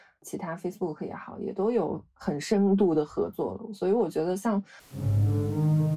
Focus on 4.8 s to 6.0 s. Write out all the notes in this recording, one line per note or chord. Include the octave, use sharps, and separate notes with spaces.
A1 G#2 C#3
D3
D#3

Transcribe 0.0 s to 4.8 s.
其他 Facebook 也好，也都有很深度的合作，所以我觉得像